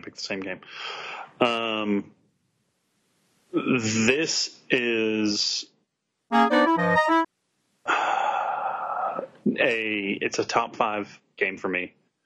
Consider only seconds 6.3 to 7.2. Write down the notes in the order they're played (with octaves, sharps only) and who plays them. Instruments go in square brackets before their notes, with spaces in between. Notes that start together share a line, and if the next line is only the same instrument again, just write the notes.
[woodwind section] A#3 C#4 G#4
B3 D4 D#4 B4 C5 D5
E4
G2 F3 D#5
D#5 A#5
E4